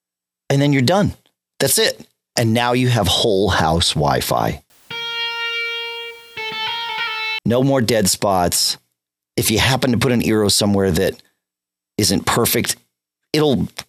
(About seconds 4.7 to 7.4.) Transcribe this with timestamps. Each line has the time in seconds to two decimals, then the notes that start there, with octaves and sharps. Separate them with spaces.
4.91 A#4
6.37 A4
6.52 A4
6.67 A#4
6.89 A4
6.98 A#4
7.07 A4